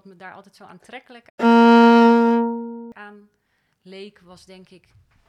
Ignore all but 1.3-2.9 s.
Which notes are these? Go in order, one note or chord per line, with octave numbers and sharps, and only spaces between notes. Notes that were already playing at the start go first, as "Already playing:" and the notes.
A#3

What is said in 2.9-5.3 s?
aan leek, was denk ik...